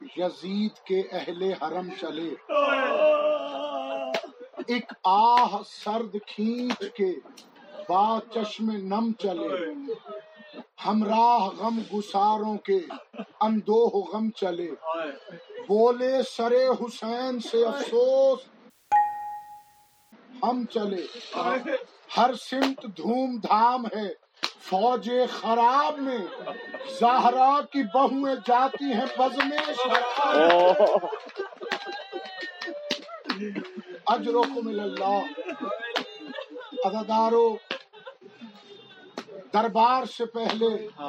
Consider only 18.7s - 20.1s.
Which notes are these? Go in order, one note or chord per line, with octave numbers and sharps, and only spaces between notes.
G#5 A#6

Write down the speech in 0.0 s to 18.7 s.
یزید کے اہل حرم چلے۔ ایک آہ سرد کھینچ کے با چشم نم چلے۔ ہمراہ غم گساروں کے اندوہ غم چلے۔ بولے سرے حسین سے افسوس،